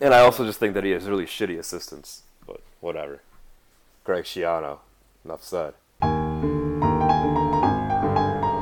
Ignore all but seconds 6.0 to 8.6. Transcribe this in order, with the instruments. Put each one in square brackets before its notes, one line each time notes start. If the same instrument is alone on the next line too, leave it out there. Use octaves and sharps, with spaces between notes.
[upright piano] D#2 G#5
D3
D#2 A#5
G5
G#5
D3
A#5
A#5
G#1 G#5
G5
G2 D3
G#5
A#5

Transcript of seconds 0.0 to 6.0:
And I also just think that he has really shitty assistants. But whatever. Greg Schiano. Enough said.